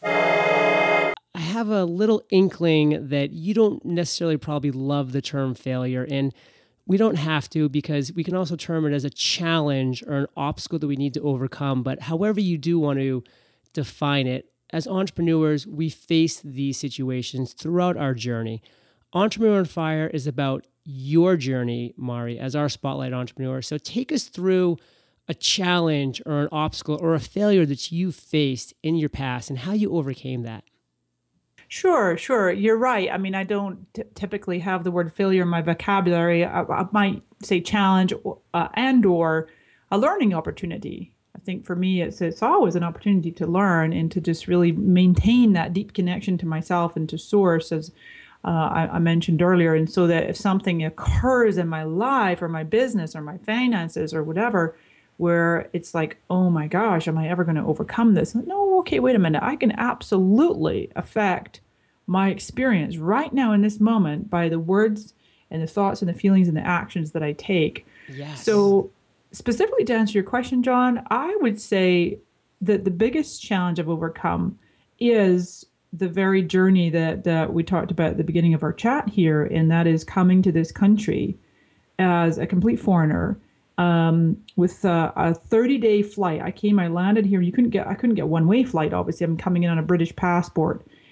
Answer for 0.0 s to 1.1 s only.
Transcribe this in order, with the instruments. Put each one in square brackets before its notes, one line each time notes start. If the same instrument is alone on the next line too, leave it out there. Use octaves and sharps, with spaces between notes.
[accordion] D3 E3 F#3 G#4 D#5 F5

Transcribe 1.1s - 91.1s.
I have a little inkling that you don't necessarily probably love the term failure. And we don't have to because we can also term it as a challenge or an obstacle that we need to overcome. But however you do want to define it, as entrepreneurs, we face these situations throughout our journey. Entrepreneur on Fire is about your journey, Mari, as our spotlight entrepreneur. So take us through a challenge or an obstacle or a failure that you faced in your past and how you overcame that? Sure, sure. You're right. I mean, I don't t- typically have the word failure in my vocabulary. I, I might say challenge uh, and or a learning opportunity. I think for me, it's it's always an opportunity to learn and to just really maintain that deep connection to myself and to source, as uh, I, I mentioned earlier. And so that if something occurs in my life or my business or my finances or whatever, where it's like, oh my gosh, am I ever going to overcome this? No, okay, wait a minute. I can absolutely affect my experience right now in this moment by the words and the thoughts and the feelings and the actions that I take. Yes. So, specifically to answer your question, John, I would say that the biggest challenge I've overcome is the very journey that, that we talked about at the beginning of our chat here, and that is coming to this country as a complete foreigner um, with uh, a 30 day flight. I came, I landed here. You couldn't get, I couldn't get one way flight. Obviously, I'm coming in on a British passport.